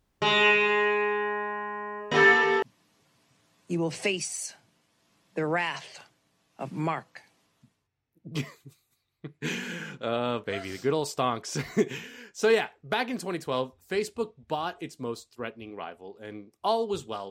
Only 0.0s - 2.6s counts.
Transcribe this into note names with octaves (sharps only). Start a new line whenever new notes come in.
G#3
A#3 G4 A4